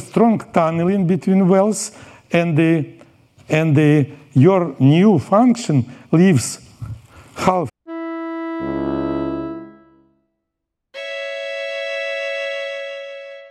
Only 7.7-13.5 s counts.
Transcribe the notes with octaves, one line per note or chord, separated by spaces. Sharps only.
E4
C#2
C#5 E5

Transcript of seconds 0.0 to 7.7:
strong tunneling between wells, and the and the your new function leaves half